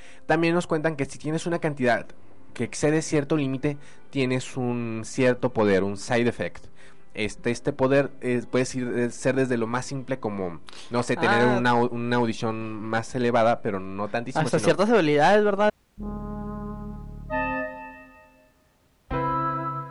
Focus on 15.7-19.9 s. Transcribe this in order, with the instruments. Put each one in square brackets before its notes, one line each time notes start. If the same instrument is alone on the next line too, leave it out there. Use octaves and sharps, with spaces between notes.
[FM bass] D1 [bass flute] G#3
[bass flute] C4 [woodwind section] D#5 A5
[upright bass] C#3 [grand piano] C4 B4 [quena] E4 [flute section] E6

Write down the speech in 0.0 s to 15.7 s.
También nos cuentan que si tienes una cantidad que excede cierto límite, tienes un cierto poder, un side effect. Este, este poder eh, puede ser, eh, ser desde lo más simple como, no sé, tener Ah. una, una audición más elevada, pero no tantísimo. Hasta sino- ciertas habilidades, ¿verdad?